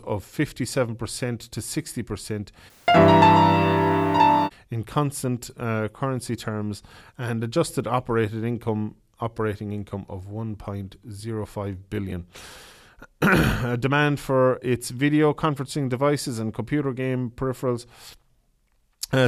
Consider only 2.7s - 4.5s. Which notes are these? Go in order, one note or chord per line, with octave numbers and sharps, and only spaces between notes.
F5
G2 E3 E5
A#5
A5
A#5
A#5
A5